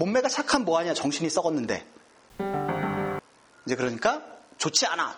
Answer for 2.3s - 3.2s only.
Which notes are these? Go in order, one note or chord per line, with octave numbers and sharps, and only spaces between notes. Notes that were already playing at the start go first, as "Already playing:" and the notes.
G3
D3
G#1
G2
G3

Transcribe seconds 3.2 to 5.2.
이제 그러니까, 좋지 않아.